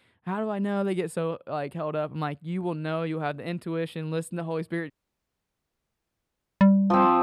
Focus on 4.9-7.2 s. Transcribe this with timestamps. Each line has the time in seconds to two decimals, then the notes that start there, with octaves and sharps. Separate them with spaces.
6.61 G3
6.90 F3 C4